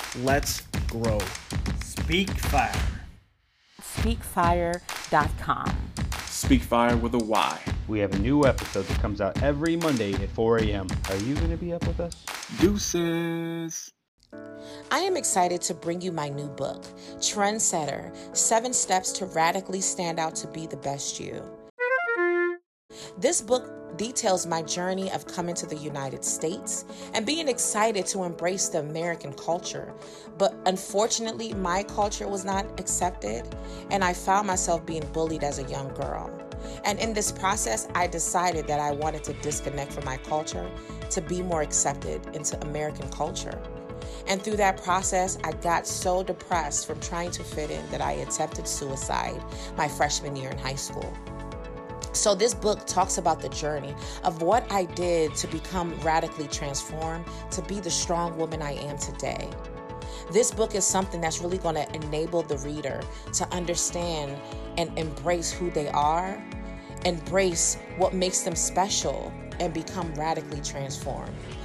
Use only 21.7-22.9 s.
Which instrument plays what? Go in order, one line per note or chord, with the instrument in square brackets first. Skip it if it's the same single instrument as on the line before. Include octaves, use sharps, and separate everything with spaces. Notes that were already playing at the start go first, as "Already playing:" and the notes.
[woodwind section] B4
C5
F5
A#4
F4